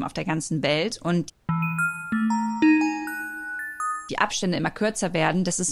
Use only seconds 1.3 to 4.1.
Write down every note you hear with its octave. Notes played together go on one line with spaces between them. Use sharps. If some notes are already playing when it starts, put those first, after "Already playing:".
E3
D#7
F6
A3
A#5
D#4
G#5
F#6
A6
D#6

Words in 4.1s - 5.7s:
die Abstände immer kürzer werden. Das ist